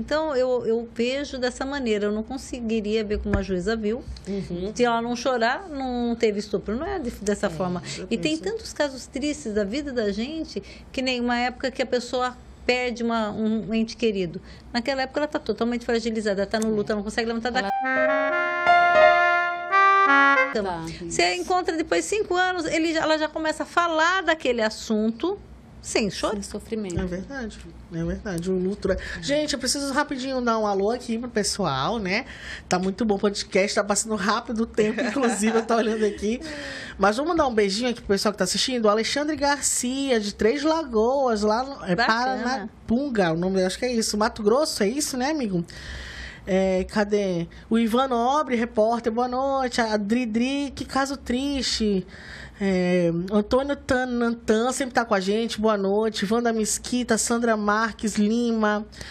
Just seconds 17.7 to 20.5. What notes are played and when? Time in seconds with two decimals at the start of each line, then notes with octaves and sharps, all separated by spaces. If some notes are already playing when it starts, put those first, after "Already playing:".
Already playing: G5
17.84 C4
17.96 D#5
18.07 C#4
18.31 F4
18.67 F5
18.95 D#5
19.01 F5
19.72 G4
20.07 C#4
20.36 C5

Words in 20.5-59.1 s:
cama. tá. Você encontra depois de cinco anos, ele, ela já começa a falar daquele assunto sem chorar. Sem sofrimento. É verdade, é verdade. O luto. é- Gente, eu preciso rapidinho dar um alô aqui pro pessoal, né? Tá muito bom o podcast, tá passando rápido o tempo, inclusive, eu tô olhando aqui. Mas vamos dar um beijinho aqui pro pessoal que tá assistindo. O Alexandre Garcia, de Três Lagoas, lá no é. Paranapunga, o nome, acho que é isso. Mato Grosso, é isso, né, amigo? É, cadê? O Ivan Nobre, repórter, boa noite. A Dridri, que caso triste. É, Antônio Tanantan sempre tá com a gente, boa noite. Wanda Mesquita, Sandra Marques Lima,